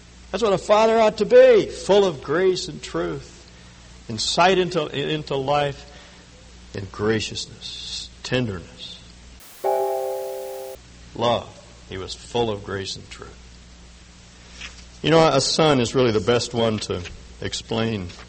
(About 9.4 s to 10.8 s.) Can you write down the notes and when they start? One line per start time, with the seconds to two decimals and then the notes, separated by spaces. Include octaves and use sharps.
9.64 G4 C5 D5 E5 G5 G#5